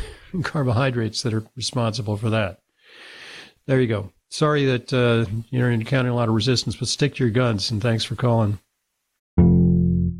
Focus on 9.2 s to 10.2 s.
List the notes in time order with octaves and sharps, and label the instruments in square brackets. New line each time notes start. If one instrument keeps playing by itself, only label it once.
[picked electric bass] F1 F2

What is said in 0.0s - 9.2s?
carbohydrates that are responsible for that. There you go. Sorry that uh, you're encountering a lot of resistance, but stick to your guns. And thanks for calling.